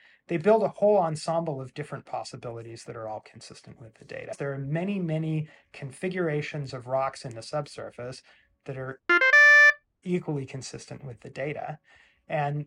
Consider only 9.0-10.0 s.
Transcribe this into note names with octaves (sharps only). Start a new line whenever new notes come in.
F4
C5
D5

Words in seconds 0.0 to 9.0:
They build a whole ensemble of different possibilities that are all consistent with the data. There are many, many configurations of rocks in the subsurface that are